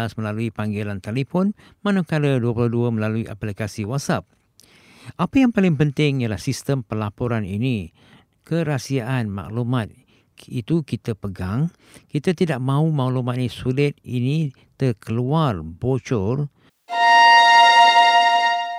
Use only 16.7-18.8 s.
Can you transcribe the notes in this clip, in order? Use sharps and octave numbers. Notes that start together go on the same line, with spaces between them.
F5 A#5